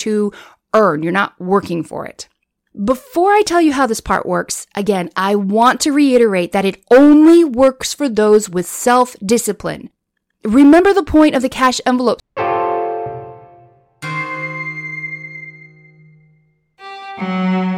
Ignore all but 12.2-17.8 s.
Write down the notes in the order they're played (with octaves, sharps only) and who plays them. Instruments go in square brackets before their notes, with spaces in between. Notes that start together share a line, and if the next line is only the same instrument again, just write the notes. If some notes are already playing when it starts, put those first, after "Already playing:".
[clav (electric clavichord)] F4 G4 A4 C5 C#5
[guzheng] D#3 F#4 C5 [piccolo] C7
[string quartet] G4
F#3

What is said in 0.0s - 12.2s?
to earn. You're not working for it. Before I tell you how this part works, again, I want to reiterate that it only works for those with self discipline. Remember the point of the cash envelope